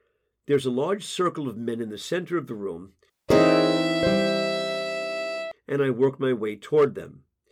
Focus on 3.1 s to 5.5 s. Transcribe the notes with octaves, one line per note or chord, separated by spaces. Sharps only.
E3 C4 D#4 G#4 A#4 C#5 E5
G3 C5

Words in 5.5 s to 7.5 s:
and I work my way toward them.